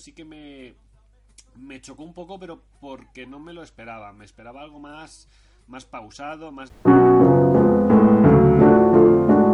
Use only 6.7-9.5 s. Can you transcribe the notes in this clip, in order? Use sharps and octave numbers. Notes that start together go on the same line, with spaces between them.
B2 F#3 C#4 F#4
F#2 C#3 F3 B3
F2 F3 G#3 B3
A2 G#3 B3
D2 C#3 F#3 A3
A2 F3 A3 D4 F#4
F2 D3 F3 A3 F4
A2 G#3 D4 F#4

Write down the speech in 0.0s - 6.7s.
sí que me, me chocó un poco, pero porque no me lo esperaba. Me esperaba algo más, más pausado, más